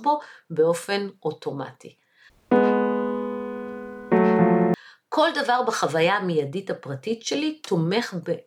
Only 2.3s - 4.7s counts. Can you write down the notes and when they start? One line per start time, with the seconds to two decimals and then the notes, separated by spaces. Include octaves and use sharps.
2.51 G#3 B3
4.12 F#3 A3
4.39 F3